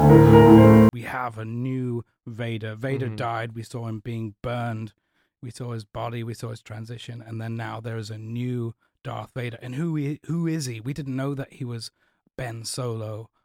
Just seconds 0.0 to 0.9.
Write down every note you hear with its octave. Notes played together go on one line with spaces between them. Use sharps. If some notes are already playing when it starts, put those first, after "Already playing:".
Already playing: D2
A2 A#4
A2
A#4
A2
C5
A3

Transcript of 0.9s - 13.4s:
we have a new Vader. Vader Mhm. died. We saw him being burned we saw his body, we saw his transition, and then now there is a new Darth Vader. And who he, who is he? We didn't know that he was Ben Solo